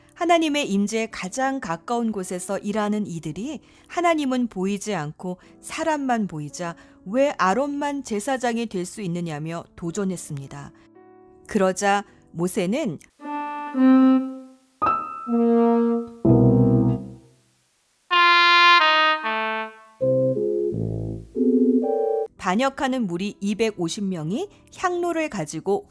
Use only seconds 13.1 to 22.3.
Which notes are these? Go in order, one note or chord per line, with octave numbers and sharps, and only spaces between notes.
D4
C4
D#6 E6
A#3
C2 B2 C4 E4 A#4
F4
D#4
A3
C2 C5
G#3 F4 G#4
A1
B3 C4 F#4 G#4 A4
A4 A#4 C#5 D5 G5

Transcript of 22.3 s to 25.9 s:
반역하는 무리 250명이 향로를 가지고